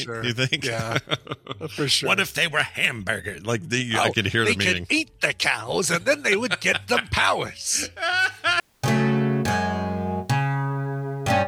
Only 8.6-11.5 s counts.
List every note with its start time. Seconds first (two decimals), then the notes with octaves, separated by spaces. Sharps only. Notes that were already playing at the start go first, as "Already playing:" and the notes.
8.83 C#3 F#3 A3
9.45 F#2 G#3
10.30 C#3
11.26 G2 G3 C#4